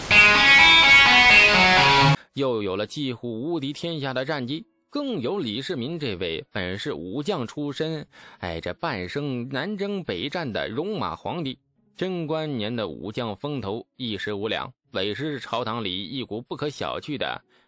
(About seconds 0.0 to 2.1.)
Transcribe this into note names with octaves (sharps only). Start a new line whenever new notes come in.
G#3
C#4
E4
C#4
B3
G#3
F#3
C#3